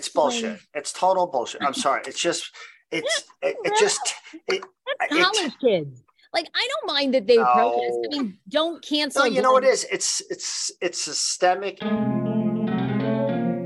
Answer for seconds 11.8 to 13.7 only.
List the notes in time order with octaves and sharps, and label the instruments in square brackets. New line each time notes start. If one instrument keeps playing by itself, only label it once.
[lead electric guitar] G#3 [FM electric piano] A3
[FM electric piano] C3
F3
A3
F3
A3
[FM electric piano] C3 [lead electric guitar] F#3
[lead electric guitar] G3
[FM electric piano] C3 [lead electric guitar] G#3
[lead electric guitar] A3 [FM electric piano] C#4
[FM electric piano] C#4
[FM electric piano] F3 [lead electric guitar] A#3
[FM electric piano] F3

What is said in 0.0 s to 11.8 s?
it's bullshit. It's total bullshit. I'm sorry. It's just. It's it, it just it, college kids. Like I don't mind that they no. protest. I mean, don't cancel. No, you know what it is? It's it's it's systemic